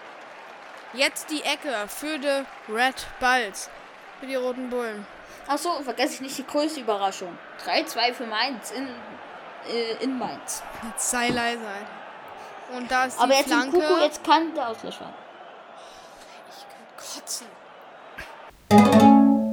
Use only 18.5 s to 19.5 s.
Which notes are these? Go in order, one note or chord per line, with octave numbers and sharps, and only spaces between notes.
G#3
B3
C#4
A3
C#4